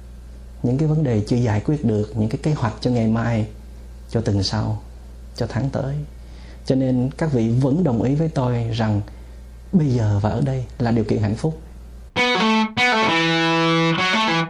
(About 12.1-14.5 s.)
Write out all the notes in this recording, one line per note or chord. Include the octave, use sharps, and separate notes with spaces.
B3
F#3
A3
B3
A3
F#3
E3
F#3
A3
E3